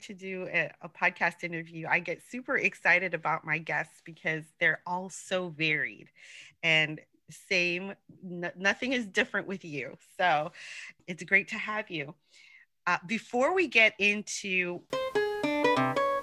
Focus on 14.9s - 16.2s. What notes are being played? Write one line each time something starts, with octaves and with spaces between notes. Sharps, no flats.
C5
G#4
D4
B4
C3
C#5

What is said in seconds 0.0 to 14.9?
to do a, a podcast interview, I get super excited about my guests because they're all so varied and same, nothing is different with you. So it's great to have you. Uh, before we get into